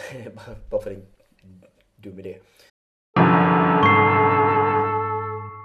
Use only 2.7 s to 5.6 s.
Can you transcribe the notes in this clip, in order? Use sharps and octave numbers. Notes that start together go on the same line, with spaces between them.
G1 C2 F#2 F3 A4
G#2 C#6 C7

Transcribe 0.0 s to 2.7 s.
bara- bara för en dum idé.